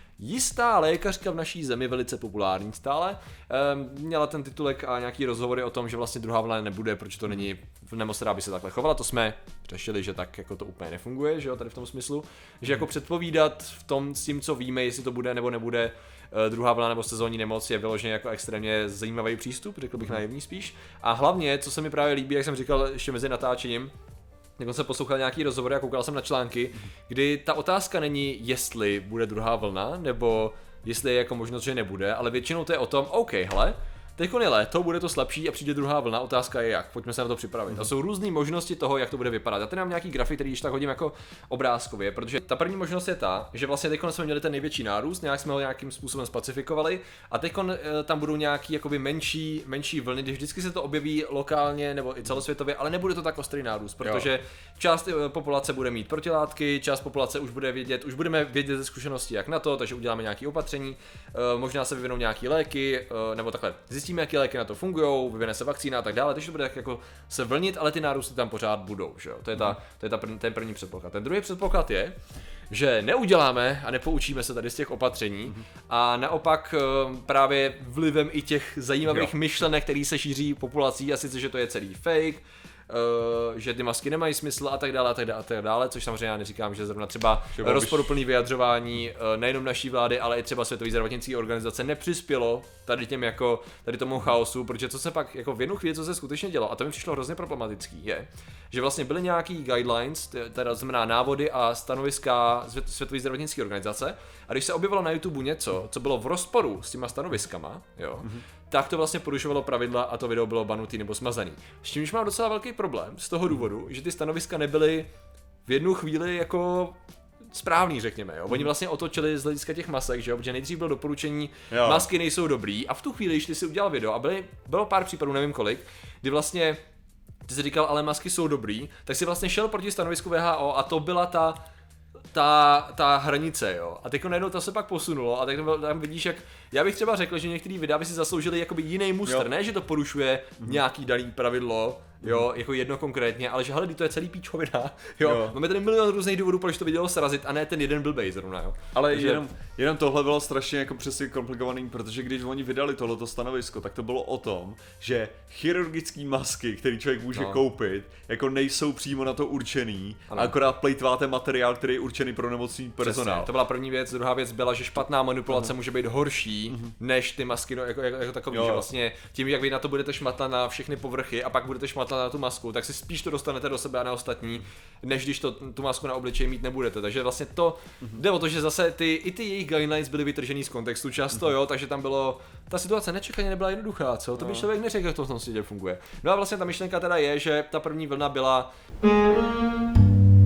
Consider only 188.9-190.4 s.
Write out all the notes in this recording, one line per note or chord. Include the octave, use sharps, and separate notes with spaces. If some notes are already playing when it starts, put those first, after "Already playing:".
G#3
A#3
G2